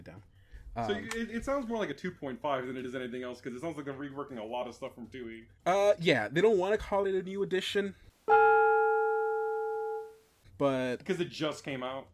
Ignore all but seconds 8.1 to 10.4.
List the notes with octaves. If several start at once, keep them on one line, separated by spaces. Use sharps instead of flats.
A4 G#5 F6